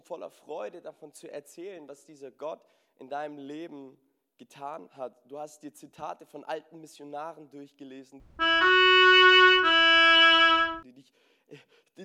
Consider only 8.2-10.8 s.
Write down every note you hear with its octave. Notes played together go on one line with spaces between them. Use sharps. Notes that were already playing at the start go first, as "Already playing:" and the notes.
E4
F#4
E4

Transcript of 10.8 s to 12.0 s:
die dich, die